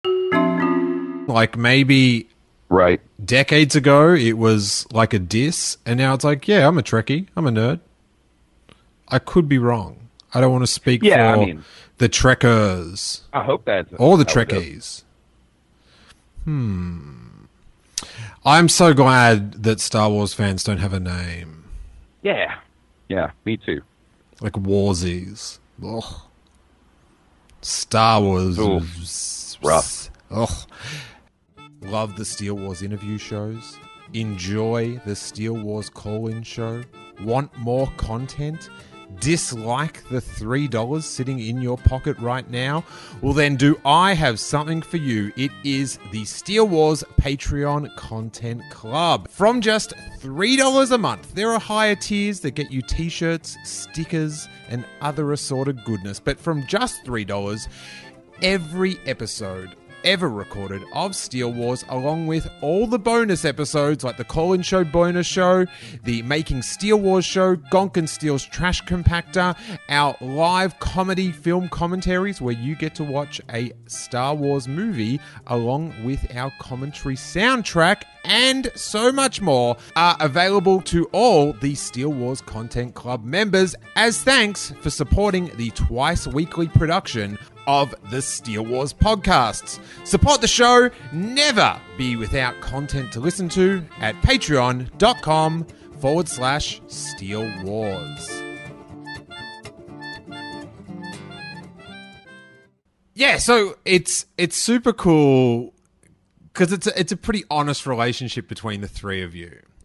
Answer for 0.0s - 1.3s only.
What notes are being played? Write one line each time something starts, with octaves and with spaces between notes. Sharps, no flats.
F#4
F3 C4 D4 E5 C6
C4 C#4 F4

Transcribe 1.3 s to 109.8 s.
Like maybe Right. decades ago it was like a diss, and now it's like, yeah, I'm a Trekkie, I'm a nerd. I could be wrong. I don't want to speak Yeah, I for mean- the Trekkers I hope that's all the. Trekkies. Hmm. I'm so glad that Star Wars fans don't have a name Yeah. Yeah, me too. like Warsies. Ugh. Star Wars. Ooh, rough. Ugh. Love the Steele Wars interview shows. Enjoy the Steele Wars call in show. Want more content? Dislike the $3 sitting in your pocket right now? Well, then, do I have something for you? It is the Steele Wars Patreon Content Club. From just $3 a month, there are higher tiers that get you t shirts, stickers, and other assorted goodness. But from just $3, every episode ever recorded of Steele Wars, along with all the bonus episodes like the Colin Show bonus show, the Making Steele Wars show, Gonk and Steele's Trash Compactor, our live comedy film commentaries where you get to watch a Star Wars movie along with our commentary soundtrack, and so much more are available to all the Steele Wars Content Club members. As thanks for supporting the twice weekly production of the Steele Wars podcasts. Support the show, never be without content to listen to at patreon.com forward slash Steele Wars. Yeah, so it's it's super cool because it's a, it's a pretty honest relationship between the three of you.